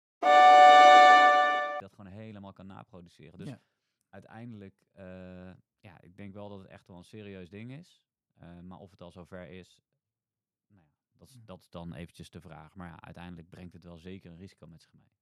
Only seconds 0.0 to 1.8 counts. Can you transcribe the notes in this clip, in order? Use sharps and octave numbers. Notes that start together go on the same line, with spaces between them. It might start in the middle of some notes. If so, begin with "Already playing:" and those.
D5 F#5